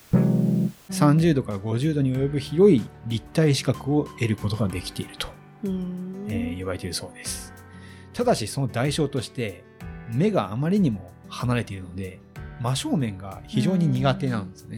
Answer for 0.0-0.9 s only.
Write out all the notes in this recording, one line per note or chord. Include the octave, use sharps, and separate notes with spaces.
C3 E3 F#3 G#3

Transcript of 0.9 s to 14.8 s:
30度から50度に及ぶ広い立体視覚を得ることができていると うん。えー言われているそうです。ただしその代償として目があまりにも離れているので真正面が非常に苦手なんですね。